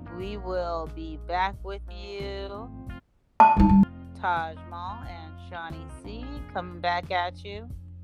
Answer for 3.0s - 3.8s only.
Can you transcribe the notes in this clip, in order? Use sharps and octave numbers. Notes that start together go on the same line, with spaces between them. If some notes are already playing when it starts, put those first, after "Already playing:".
A5
G3 D#4
G3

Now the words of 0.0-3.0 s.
we will be back with you,